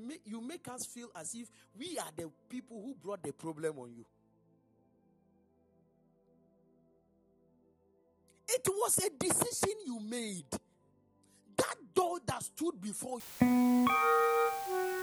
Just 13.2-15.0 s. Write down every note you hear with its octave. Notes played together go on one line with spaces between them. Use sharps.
B3
A#4 G5 C#6 D#6
F#4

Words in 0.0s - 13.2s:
make you make us feel as if we are the people who brought the problem on you. It was a decision you made door that stood before